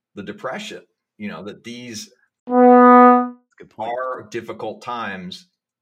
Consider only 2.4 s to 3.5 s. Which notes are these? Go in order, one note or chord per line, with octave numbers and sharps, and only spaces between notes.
B3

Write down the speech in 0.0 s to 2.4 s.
the depression you know that these